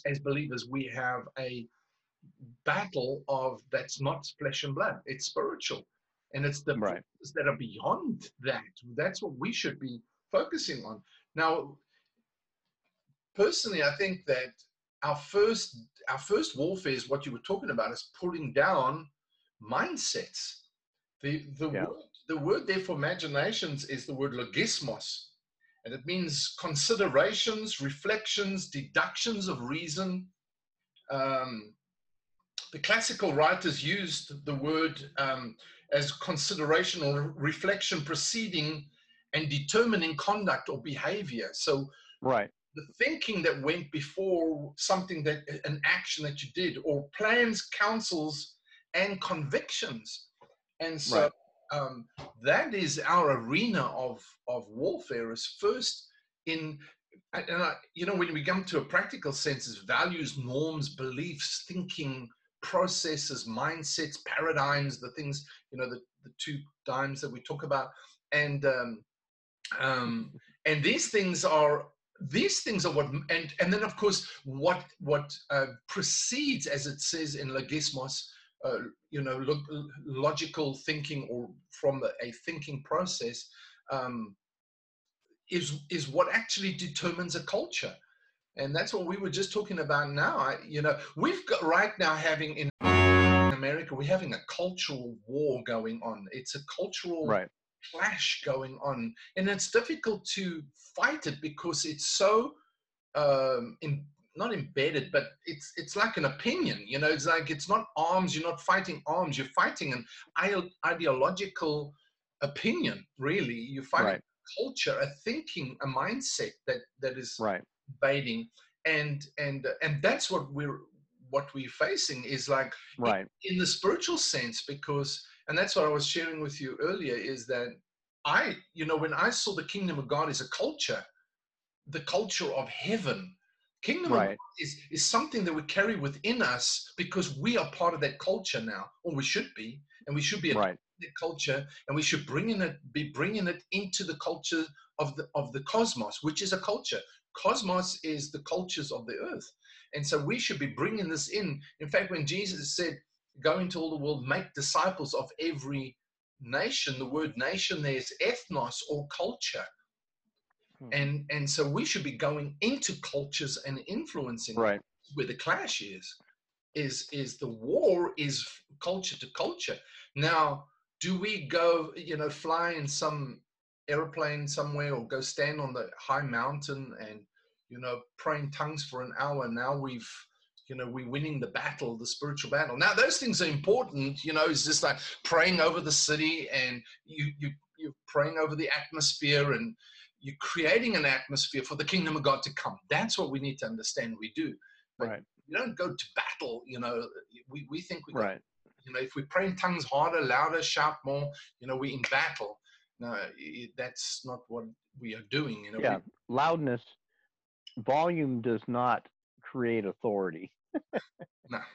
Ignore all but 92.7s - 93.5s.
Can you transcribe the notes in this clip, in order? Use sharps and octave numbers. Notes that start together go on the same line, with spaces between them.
F#2 F#3 C#5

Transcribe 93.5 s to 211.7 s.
america we're having a cultural war going on. It's a cultural right. clash going on, and it's difficult to fight it because it's so um, in, not embedded, but it's it's like an opinion. You know, it's like it's not arms. You're not fighting arms. You're fighting an ideological opinion. Really, you're fighting right. culture, a thinking, a mindset that that is right. invading, and and and that's what we're what we're facing is like right in, in the spiritual sense because and that's what I was sharing with you earlier is that I, you know, when I saw the kingdom of God as a culture, the culture of heaven, kingdom right. of God is, is something that we carry within us because we are part of that culture now, or we should be, and we should be a right. culture, and we should bring in it, be bringing it into the culture of the of the cosmos, which is a culture. Cosmos is the cultures of the earth, and so we should be bringing this in. In fact, when Jesus said, go into all the world, make disciples of every nation. The word nation there is ethnos or culture. Hmm. And, and so we should be going into cultures and influencing right. where the clash is. Is is the war is culture to culture. Now, do we go, you know, fly in some airplane somewhere or go stand on the high mountain and you know pray in tongues for an hour now we've you know we're winning the battle the spiritual battle now those things are important you know it's just like praying over the city and you you you're praying over the atmosphere and you're creating an atmosphere for the kingdom of god to come that's what we need to understand we do but right you don't go to battle you know we, we think we right you know if we pray in tongues harder louder shout more you know we're in battle no that's not what we are doing you know yeah we, loudness volume does not create authority. no,